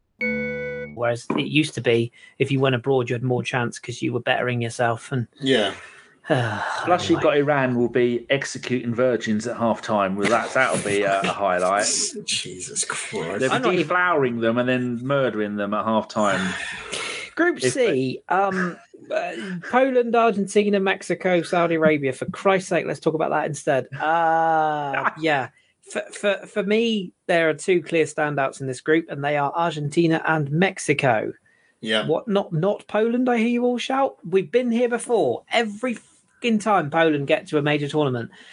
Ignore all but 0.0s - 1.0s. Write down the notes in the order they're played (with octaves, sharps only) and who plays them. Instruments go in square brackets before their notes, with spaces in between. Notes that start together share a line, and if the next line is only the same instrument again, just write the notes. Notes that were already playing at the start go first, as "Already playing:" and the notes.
[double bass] D2 [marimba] A3 [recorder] B4 [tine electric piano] C#7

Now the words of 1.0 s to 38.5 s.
Whereas it used to be, if you went abroad, you had more chance because you were bettering yourself. And Yeah, Plus, you've got Iran will be executing virgins at half time. Well, that that'll be a, a highlight. Jesus Christ. They'll I'm be not even- deflowering them and then murdering them at half time. Group If C, um, uh, Poland, Argentina, Mexico, Saudi Arabia. For Christ's sake, let's talk about that instead. Uh, yeah, for, for for me, there are two clear standouts in this group, and they are Argentina and Mexico. Yeah. What not not Poland? I hear you all shout. We've been here before. Every fucking time Poland get to a major tournament,